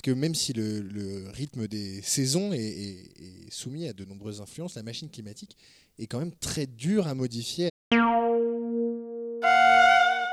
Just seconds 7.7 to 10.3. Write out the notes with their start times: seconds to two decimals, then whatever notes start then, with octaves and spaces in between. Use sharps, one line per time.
7.92 A#3
9.44 F5 F#5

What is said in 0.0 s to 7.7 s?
que même si le, rythme des saisons est, soumis à de nombreuses influences, la machine climatique est quand même très dure à modifier